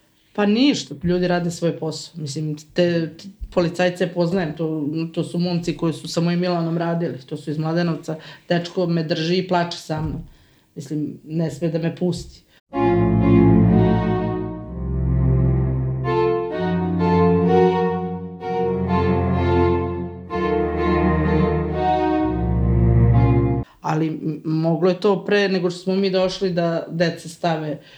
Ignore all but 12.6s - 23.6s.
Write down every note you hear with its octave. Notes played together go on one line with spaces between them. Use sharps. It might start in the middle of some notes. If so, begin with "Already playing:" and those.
A#1 A2 F3 C#4 F4
C#4 F4
D#4 F#4
C2 C3 F3
F4 A4
F#2 F3 D#4 F#4
F4 A4
F#4 A#4
F2 C3 F#3 F#4 A#4
F4 A4
F4 A4
D#2 D#3 F#3 F4 A4
F4 A4
F4 A4
D#4 F#4
C2 A#2 F3
C#4 F4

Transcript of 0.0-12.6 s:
Pa ništa, ljudi rade svoj posao. Mislim, te, te policajce poznajem, to, to su momci koji su sa mojim Milanom radili, to su iz Mladenovca. Dečko me drži i plače sa mnom. Mislim, ne sme da me pusti.